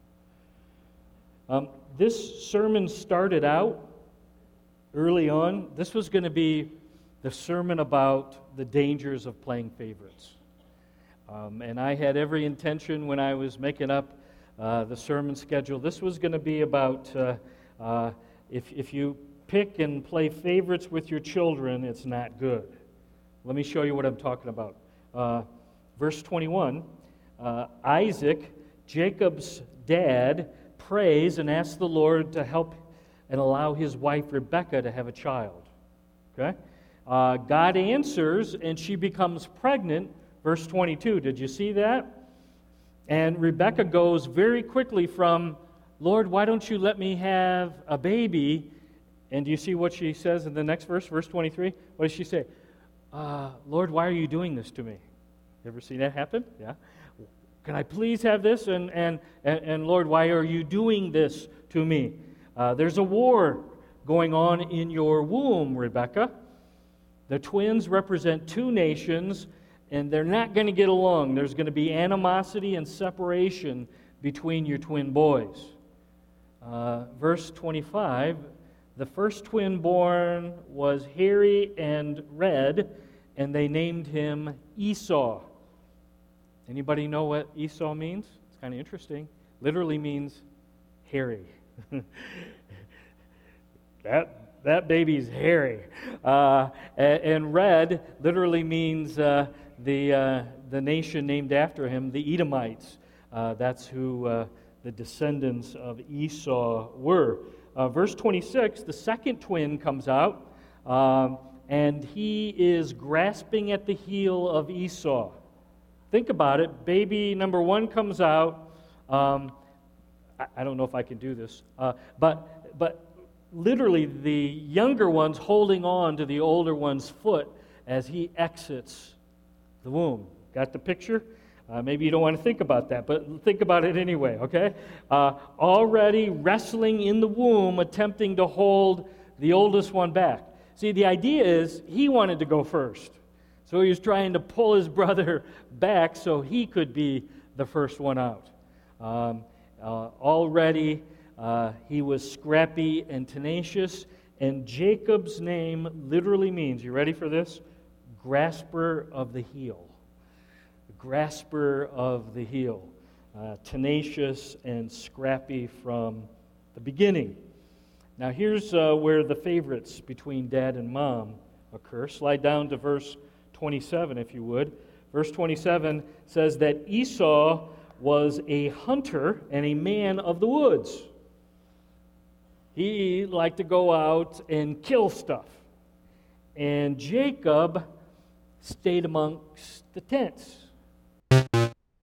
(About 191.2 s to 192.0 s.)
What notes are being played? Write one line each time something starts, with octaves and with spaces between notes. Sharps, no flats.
C3
A#2